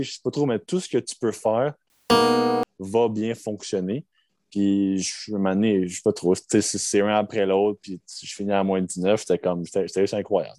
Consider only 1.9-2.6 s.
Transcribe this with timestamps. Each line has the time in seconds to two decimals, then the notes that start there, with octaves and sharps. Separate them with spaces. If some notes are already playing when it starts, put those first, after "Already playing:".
2.10 B2 G#3 A#3 B3 D#4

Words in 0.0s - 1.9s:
Je sais pas trop, mais tout ce que tu peux faire